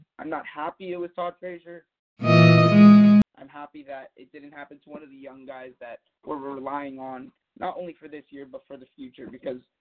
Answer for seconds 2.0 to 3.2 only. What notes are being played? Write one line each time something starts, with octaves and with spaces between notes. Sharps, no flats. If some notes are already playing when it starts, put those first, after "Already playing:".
A#2 E3 D#5
G#3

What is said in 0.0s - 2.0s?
I'm not happy it was Todd Frazier.